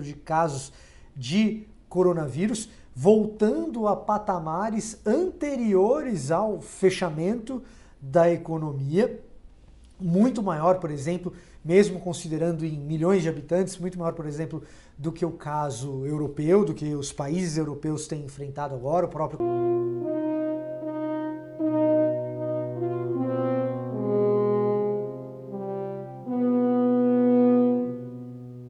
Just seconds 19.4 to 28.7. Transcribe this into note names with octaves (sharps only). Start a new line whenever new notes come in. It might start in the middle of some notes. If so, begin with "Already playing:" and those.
Already playing: B2 F4
C3 F3 D#4
D#4
B2 D#4
D#4
F4
B2 C4
G#3
C3 F3
G3
C3 F3 B3
B2